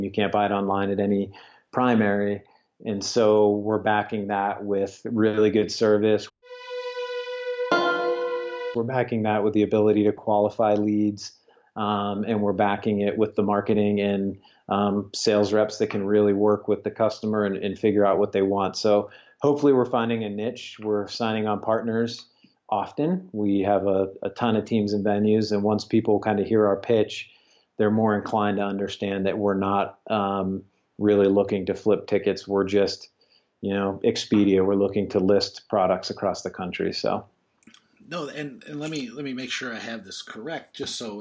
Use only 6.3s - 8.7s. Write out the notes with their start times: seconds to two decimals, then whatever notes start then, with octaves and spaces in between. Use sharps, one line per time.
6.42 B4
7.72 F4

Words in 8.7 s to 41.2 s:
We're backing that with the ability to qualify leads. Um, and we're backing it with the marketing and um, sales reps that can really work with the customer and, and figure out what they want. So hopefully we're finding a niche. We're signing on partners often. We have a, a ton of teams and venues. And once people kind of hear our pitch, they're more inclined to understand that we're not um, really looking to flip tickets. We're just, you know, Expedia. We're looking to list products across the country. So. No, and, and let me let me make sure I have this correct, just so